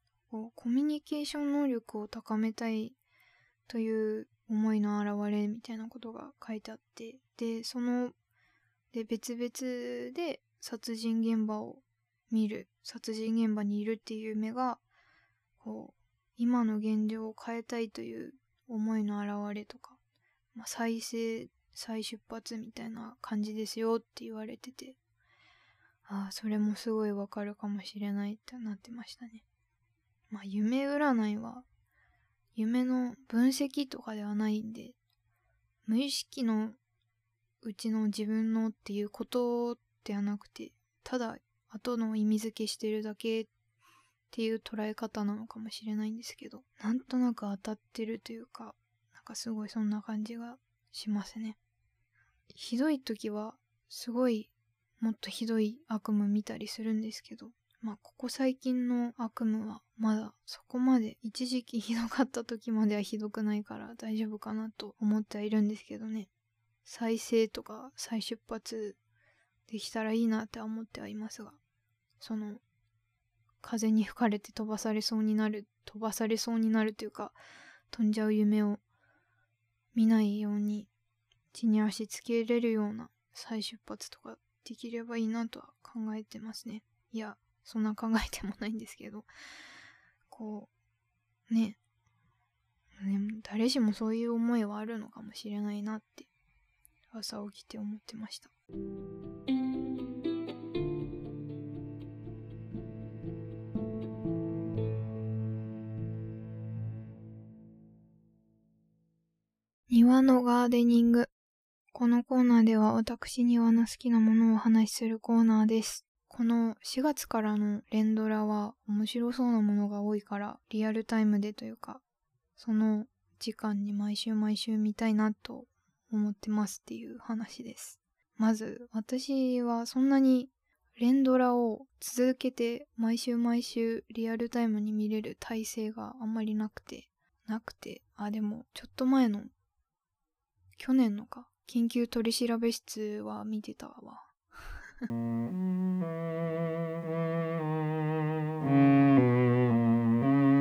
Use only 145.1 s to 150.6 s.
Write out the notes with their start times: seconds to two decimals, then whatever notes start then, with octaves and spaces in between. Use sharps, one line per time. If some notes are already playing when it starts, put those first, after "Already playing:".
Already playing: A#2
145.49 F#3
146.01 E3
147.06 E3
147.60 D#3
148.64 C#3
149.17 B2
149.70 A#2
150.22 C#3